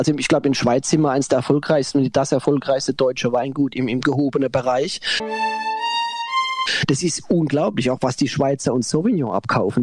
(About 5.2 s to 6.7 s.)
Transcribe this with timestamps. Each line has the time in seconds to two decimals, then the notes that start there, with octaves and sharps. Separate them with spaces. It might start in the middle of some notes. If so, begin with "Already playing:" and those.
Already playing: A3 D4 A4
5.29 A5
5.79 A#5
6.28 C6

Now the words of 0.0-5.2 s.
Also ich glaube, in Schweiz sind wir eines der erfolgreichsten und das erfolgreichste deutsche Weingut im, im gehobenen Bereich.